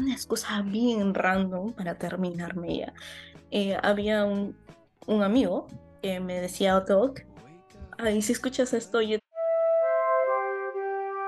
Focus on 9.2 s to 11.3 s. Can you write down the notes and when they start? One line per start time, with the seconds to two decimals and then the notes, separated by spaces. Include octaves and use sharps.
9.34 E5
9.80 C5
10.26 G4
10.72 G4